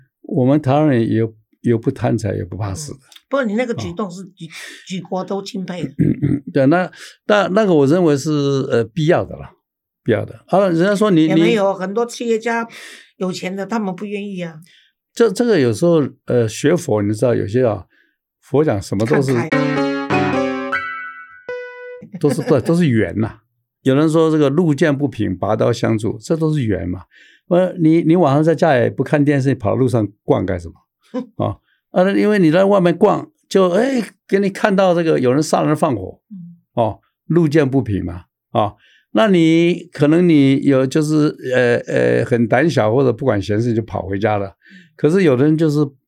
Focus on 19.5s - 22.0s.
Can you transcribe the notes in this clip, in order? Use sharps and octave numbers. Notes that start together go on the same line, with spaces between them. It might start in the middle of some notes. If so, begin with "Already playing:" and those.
D3 C4 C#5 A#6 C#7
C#4 G#4
G2 C#3 D4 F#4 F#5 D#7
C4 G4 C#5
E6 F#6 G6 B6 C#7
B4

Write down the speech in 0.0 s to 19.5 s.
我们台湾人也也不贪财，也不怕死的。不过你那个举动是举举国都钦佩的，嗯嗯，对，那那那个我认为是呃必要的了，必要的。啊，人家说你你没有很多企业家。有钱的他们不愿意啊，这这个有时候呃学佛你知道有些啊佛讲什么都是